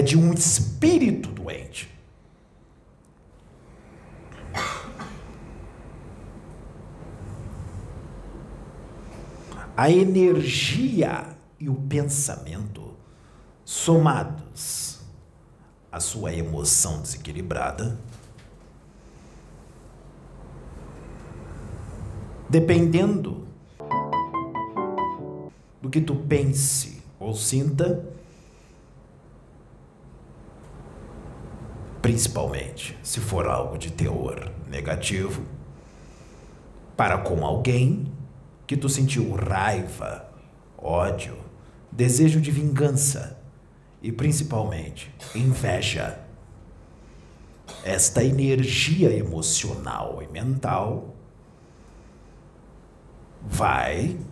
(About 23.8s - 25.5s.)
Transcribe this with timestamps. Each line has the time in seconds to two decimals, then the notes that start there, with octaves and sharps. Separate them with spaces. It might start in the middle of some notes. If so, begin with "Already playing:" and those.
Already playing: D2
23.91 D3 A3 C4 B5
24.12 E2 B5
24.33 E3 C6
24.38 C3
24.55 A2 B5
24.76 G3 D4 F#4 C6
24.98 E2 B5
25.19 D3 F#3